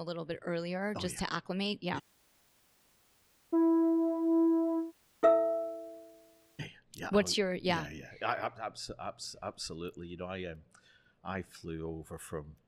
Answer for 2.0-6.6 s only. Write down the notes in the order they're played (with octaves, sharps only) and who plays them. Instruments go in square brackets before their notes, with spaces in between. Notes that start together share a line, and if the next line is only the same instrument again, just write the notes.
[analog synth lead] E4
[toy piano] E4 A4 E5 E6